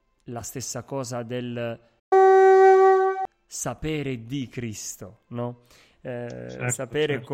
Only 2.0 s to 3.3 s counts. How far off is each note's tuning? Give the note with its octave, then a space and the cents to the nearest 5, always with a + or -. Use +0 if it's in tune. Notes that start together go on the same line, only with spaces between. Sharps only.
G4 -45